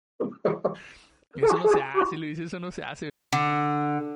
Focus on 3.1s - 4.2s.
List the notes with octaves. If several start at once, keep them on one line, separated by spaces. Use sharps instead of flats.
D3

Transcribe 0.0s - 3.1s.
Eso no se hace, Luis. Eso no se hace.